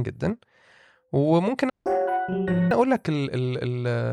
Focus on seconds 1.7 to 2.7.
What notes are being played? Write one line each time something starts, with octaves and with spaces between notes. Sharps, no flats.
F4 G4 C#5 F#5
F#5 B5 F#6
F#3 G3
G#2 F3 C#5 F#6 A#6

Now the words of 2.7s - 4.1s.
أقول لك ال ال ال